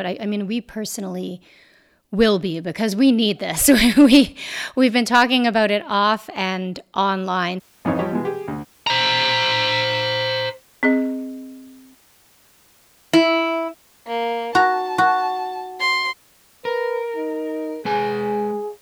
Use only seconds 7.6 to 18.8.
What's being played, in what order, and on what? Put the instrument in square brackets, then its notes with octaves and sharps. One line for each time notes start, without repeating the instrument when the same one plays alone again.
[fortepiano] G#1 F2 E3 D#4 C#5
F3 G3 G4 C#5 D#5
B2 E3 G#3
G4 G#4
D2
[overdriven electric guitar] C5 A#5
[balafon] C4 G#4 D#5
[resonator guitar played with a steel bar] E4
[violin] A#3
[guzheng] F#4 A#5 [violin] A5
[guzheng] F#4
[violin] C6
[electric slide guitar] A#4 [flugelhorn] B4
[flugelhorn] D#4
[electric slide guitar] G#3 B4 G#5 [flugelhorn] G#4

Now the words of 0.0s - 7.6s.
I, I mean, we personally will be because we need this. we we've been talking about it off and online.